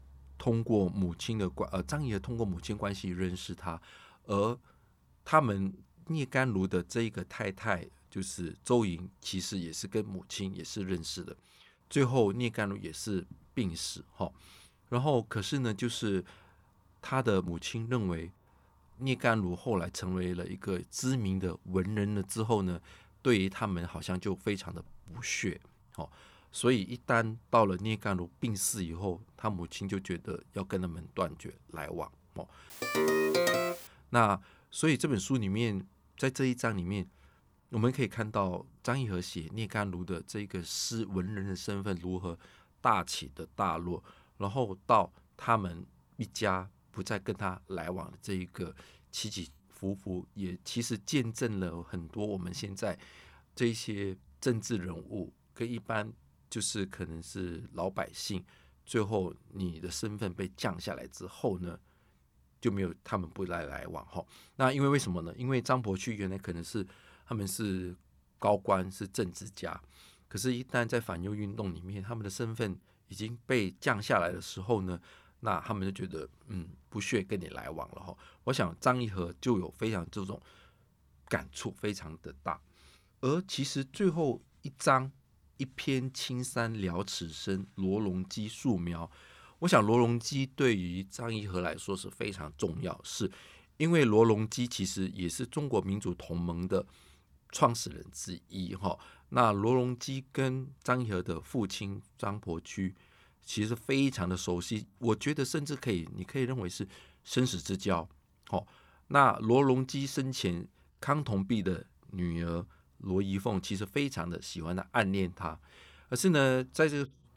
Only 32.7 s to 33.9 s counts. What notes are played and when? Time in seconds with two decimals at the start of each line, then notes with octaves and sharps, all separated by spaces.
32.82 D5
32.95 D#2
33.08 D#5
33.35 F3
33.47 D#5
33.54 E5